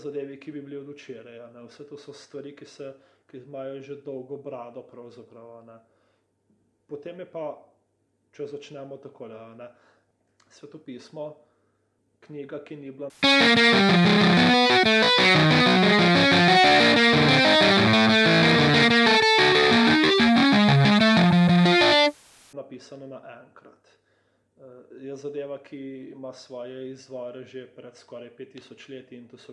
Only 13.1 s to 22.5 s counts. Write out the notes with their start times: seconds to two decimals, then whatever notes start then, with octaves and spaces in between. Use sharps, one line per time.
13.24 C#4
13.41 A#3
13.57 A#3
13.73 G3
13.89 F3
14.05 G#3
14.21 F3
14.37 B3
14.54 B4
14.70 F#4
14.85 A3
15.02 B4
15.18 F#3
15.35 D#3
15.50 B3
15.66 F#3
15.83 G#3
15.99 F3
16.15 C#4
16.32 F3
16.48 F#4
16.64 D4
16.80 A#3
16.96 A#3
17.13 D3
17.28 C4
17.45 D#4
17.61 G3
17.77 A2
17.93 A3
18.09 A3
18.26 E3
18.42 A#3
18.58 D3
18.74 A#3
18.90 A#3
19.06 A4
19.22 A4
19.38 F#4
19.55 A4
19.71 A#3
19.87 D#4
20.03 G4
20.20 A#3
20.36 C#4
20.52 G#3
20.68 C#3
20.84 G#3
21.01 A3
21.17 F3
21.32 F3
21.49 F3
21.65 F4
21.81 D4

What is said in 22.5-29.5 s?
napisana naenkrat. je zadeva, ki ima svoje izvore že pred skoraj 5000 leti in to so